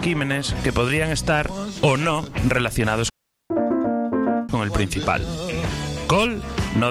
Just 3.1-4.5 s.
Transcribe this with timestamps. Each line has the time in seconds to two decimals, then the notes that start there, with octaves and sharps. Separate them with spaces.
3.50 E4
3.56 A#3 D4
3.70 C4 E4
3.84 A#3 D4
4.12 A3 C4
4.26 A#3 D4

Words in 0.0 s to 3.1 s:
crímenes que podrían estar o no relacionados